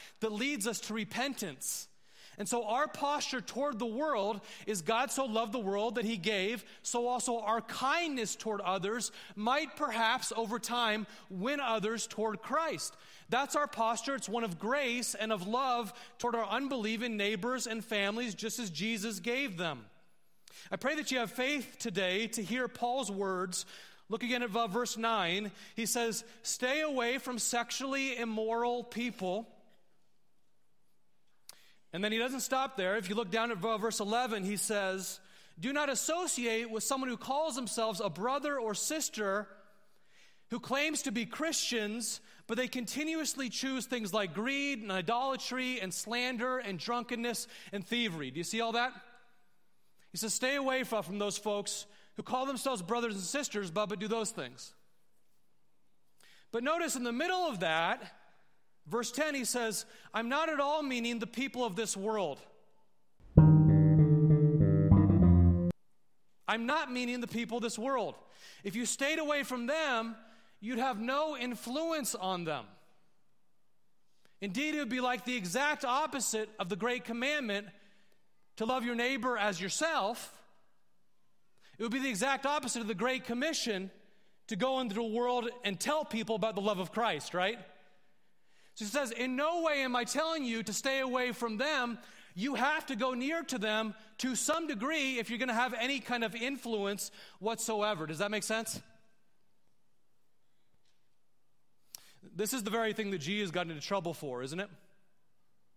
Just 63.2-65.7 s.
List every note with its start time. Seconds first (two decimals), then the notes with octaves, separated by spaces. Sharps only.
63.37 G2 D#3
63.68 G2
63.98 D3
64.30 D3
64.60 G2
64.91 G2
64.96 D#3
65.09 E3
65.21 F2 F3